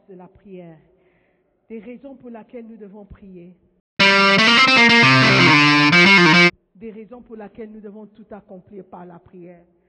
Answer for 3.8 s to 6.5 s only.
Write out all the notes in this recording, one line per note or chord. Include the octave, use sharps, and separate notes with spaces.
G3
A3
A#3
C4
C4
A#3
A#3
C3
A3
G3
F3
D#3
D3
F3
G3
F3
D#3
F3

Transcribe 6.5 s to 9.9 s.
des raisons pour lesquelles nous devons tout accomplir par la prière.